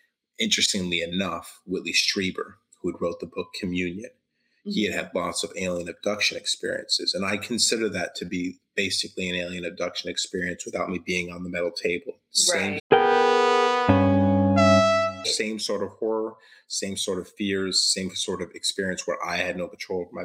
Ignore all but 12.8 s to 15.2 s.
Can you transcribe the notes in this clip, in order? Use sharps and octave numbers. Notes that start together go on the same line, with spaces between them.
B3 G#4 A#4 G5
G2 C#4
E5